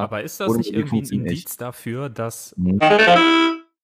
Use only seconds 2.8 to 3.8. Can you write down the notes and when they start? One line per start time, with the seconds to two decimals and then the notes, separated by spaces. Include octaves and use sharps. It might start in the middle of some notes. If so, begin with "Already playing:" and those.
2.81 D#3
2.90 G#3
2.98 A3
3.07 F3
3.16 E4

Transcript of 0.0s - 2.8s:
Aber ist das nicht irgendwie ein Indiz dafür, dass Mhm.